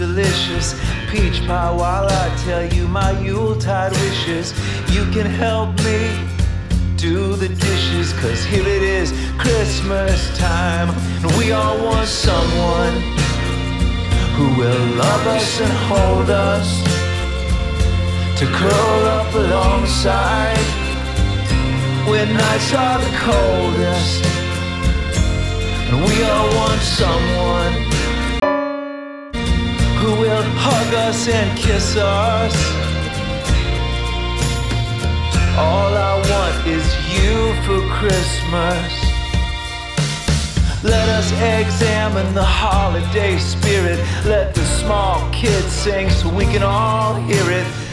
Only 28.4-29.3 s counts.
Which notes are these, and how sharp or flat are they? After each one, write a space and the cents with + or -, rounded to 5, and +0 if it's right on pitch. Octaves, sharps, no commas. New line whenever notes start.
C#4 +25 D5 +0 B5 +15